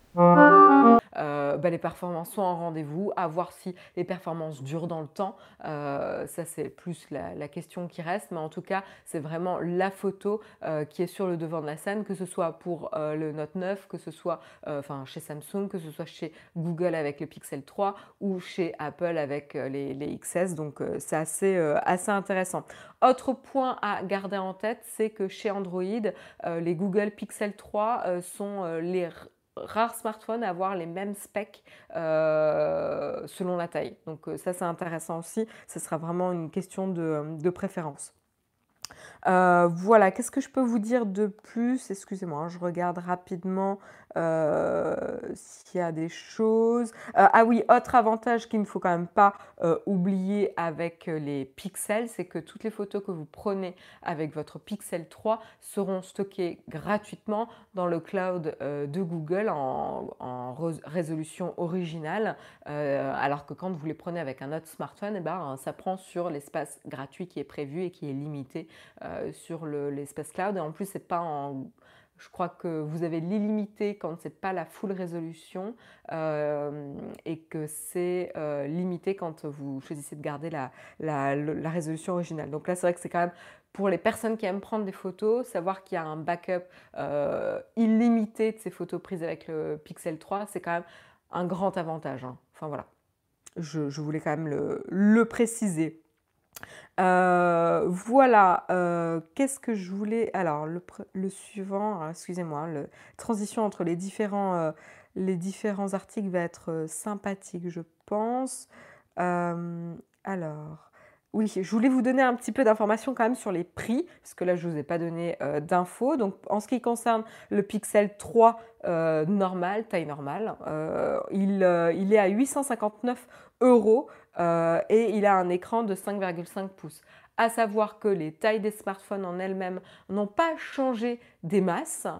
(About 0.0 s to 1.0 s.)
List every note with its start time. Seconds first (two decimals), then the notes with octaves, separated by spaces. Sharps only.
0.17 F3
0.35 D4
0.50 G4
0.69 C#4
0.83 A#3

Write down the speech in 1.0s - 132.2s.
euh, bah, les performances sont en rendez-vous, à voir si les performances durent dans le temps. Euh, ça, c'est plus la, question qui reste, mais en tout cas, c'est vraiment la photo euh, qui est sur le devant de la scène, que ce soit pour le Note 9, que ce soit enfin chez Samsung, que ce soit chez Google avec le Pixel 3 ou chez Apple avec les, les XS. Donc, c'est assez, assez intéressant. Autre point à garder en tête, c'est que chez Android, les Google Pixel 3 sont les rares smartphones à avoir les mêmes specs euh, selon la taille. Donc euh, ça c'est intéressant aussi, ce sera vraiment une question de préférence. Euh, voilà, qu'est-ce que je peux vous dire de plus? Excusez-moi, hein, je regarde rapidement euh, s'il y a des choses. Euh, ah oui, autre avantage qu'il ne faut quand même pas oublier avec les pixels, c'est que toutes les photos que vous prenez avec votre Pixel 3 seront stockées gratuitement dans le cloud de Google en, résolution originale, alors que quand vous les prenez avec un autre smartphone, eh ben, ça prend sur l'espace gratuit qui est prévu et qui est limité euh, sur l'espace cloud. Et en plus, c'est pas en je crois que vous avez l'illimité quand c'est pas la full résolution euh, et que c'est euh, limité quand vous choisissez de garder la, la, résolution originale. Donc là, c'est vrai que c'est quand même pour les personnes qui aiment prendre des photos, savoir qu'il y a un backup illimité de ces photos prises avec le Pixel 3, c'est quand même un grand avantage. Hein. Enfin voilà, je, voulais quand même le, le préciser. Euh, voilà, euh, qu'est-ce que je voulais... Alors, le, suivant, excusez-moi, la transition entre les différents, euh, les différents articles va être sympathique, je pense. alors, oui, je voulais vous donner un petit peu d'informations quand même sur les prix, parce que là, je ne vous ai pas donné d'infos. Donc, en ce qui concerne le Pixel 3 normal, taille normale, il, est à 859 euros. Euh, et il a un écran de 5,5 pouces. À savoir que les tailles des smartphones en elles-mêmes n'ont pas changé des masses.